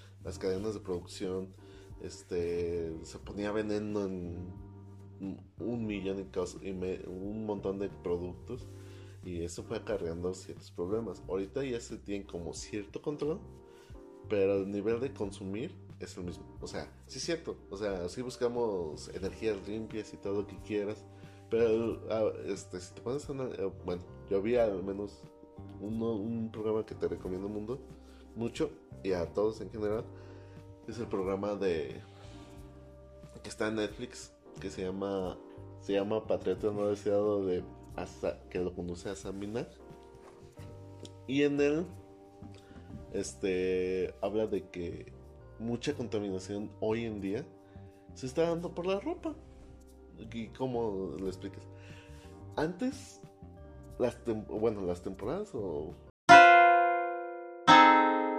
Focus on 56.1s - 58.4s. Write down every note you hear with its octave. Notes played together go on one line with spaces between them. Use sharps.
F4 B4 C5
C4 D#4 G#4 A4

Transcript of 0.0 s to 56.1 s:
las cadenas de producción este, se ponía veneno en un millón y, cos- y me- un montón de productos y eso fue acarreando ciertos problemas. Ahorita ya se tiene como cierto control, pero el nivel de consumir es el mismo. O sea, sí es cierto. O sea, sí buscamos energías limpias y todo lo que quieras. Pero ah, este, si te pones a eh, bueno, yo vi al menos uno- un programa que te recomiendo mundo mucho y a todos en general. Es el programa de que está en Netflix que se llama se llama Patriota no deseado de Asa- que lo conduce a Sam Minaj. Y en él este habla de que mucha contaminación hoy en día se está dando por la ropa. ¿Y cómo lo explicas? Antes, las bueno, las temporadas o